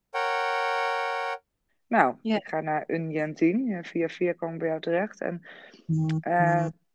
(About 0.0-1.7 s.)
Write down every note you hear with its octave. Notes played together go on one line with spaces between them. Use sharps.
A#4 C#5 F#5 G5